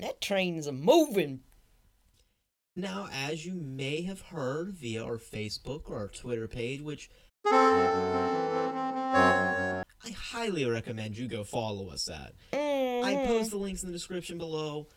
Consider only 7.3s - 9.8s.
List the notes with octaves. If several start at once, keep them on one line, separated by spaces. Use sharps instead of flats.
G#4
C4 A4
F#2
F#2
C4
E3
C4
C4
C4
F#2 C#5
F#2
F#2